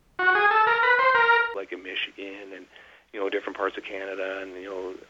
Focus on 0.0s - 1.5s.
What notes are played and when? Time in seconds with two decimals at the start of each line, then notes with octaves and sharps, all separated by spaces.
0.19 F#4
0.35 G#4
0.51 A4
0.67 A#4
0.83 B4
0.99 C5
1.15 A#4